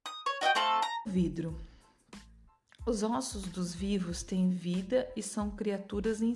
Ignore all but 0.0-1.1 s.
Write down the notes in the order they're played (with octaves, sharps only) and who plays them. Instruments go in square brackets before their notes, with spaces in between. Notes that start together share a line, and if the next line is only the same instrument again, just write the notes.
[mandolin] D#6
C#5
F#4 D#5 E5 G5
A3 C4 F4 A4
A#5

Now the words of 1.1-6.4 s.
vidro. Os ossos dos vivos têm vida e são criaturas em